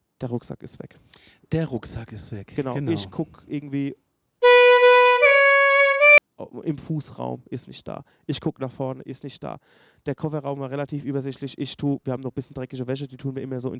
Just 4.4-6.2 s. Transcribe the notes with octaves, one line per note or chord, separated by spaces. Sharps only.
B4
B4
D5
C#5
D5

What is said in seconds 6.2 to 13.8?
im Fußraum, ist nicht da. Ich gucke nach vorne, ist nicht da. Der Kofferraum war relativ übersichtlich. Ich tue, wir haben noch ein bisschen dreckige Wäsche, die tun wir immer so in